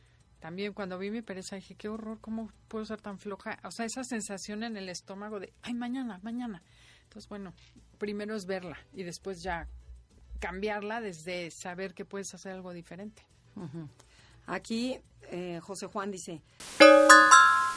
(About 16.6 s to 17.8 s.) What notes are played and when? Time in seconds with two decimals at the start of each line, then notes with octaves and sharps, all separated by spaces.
16.80 D#4 C#5 D5 D#6
17.09 C6 D#6 F#6 G#6 A6
17.31 C6 E6 F6 G#6